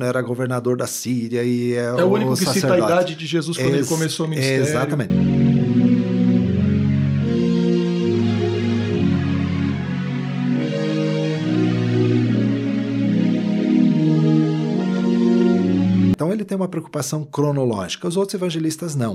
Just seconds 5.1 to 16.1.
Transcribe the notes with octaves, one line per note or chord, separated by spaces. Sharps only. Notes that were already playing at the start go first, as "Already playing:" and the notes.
Already playing: D#2 C#3 F#3 A#3
A#2 F#3 B3
F#2 C#3 G#3
F3 A#3 F4 A#4
G#2 F#3 A#3 F4 G#4
F#2 C#3 F3 G#3 C#4
C#3 F#3 B3
D#3 G#3 D#4 A#4 C#5
A#2 F3 B3 D#4 F#4
A#2 G#3 C#4
F3 G#3 B3 D#4
D#3 A#3 D#4 G#4
F#3 A#3 F4 A#4
G#2 F#3 C#4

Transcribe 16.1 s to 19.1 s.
Então ele tem uma preocupação cronológica. Os outros evangelistas não.